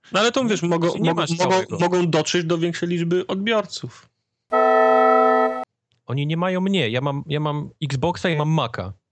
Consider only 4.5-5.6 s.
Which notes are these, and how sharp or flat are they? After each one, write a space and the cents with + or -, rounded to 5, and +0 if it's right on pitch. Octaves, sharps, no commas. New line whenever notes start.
B3 +40 A4 +15 E5 -25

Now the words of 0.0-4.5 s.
No ale to wiesz, mogą, nie mogą, mogą, całego. mogą dotrzeć do większej liczby odbiorców.